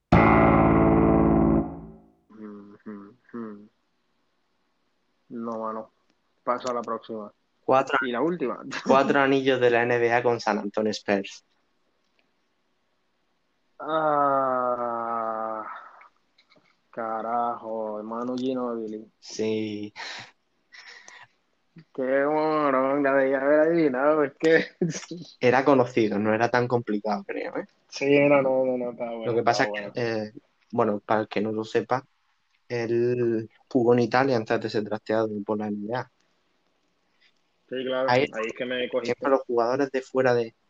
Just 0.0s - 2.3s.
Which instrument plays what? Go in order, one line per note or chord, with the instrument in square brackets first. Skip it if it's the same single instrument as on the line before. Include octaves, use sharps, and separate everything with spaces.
[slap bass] A1 D2 A2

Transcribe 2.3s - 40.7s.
No, mano. Paso a la próxima. Cuatro, Y la última. cuatro anillos de la NBA con San Antonio Spurs. Ah, carajo, hermano Ginobili. Sí. Qué morón, la de haber adivinado. Es que. Era conocido, no era tan complicado, creo. ¿eh? Sí, no, no, no, no, está bueno. Lo que pasa es está que, bueno. eh, bueno, para el que no lo sepa, él jugó en Italia antes de ser trasteado por la NBA. Sí, claro, ahí- ahí es que me cogiste. Siempre los jugadores de fuera de,